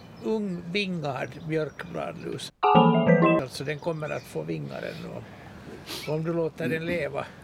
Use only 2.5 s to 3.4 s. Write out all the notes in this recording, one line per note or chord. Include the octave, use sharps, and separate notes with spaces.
G#4 F#5 G#5 A5 D6 D#6
E3 F3 A#3 A4 B5 F7
E5
E3 F3 B4 B6
E4 D#5 C6 E7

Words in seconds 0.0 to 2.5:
ung vingad björkbladlus,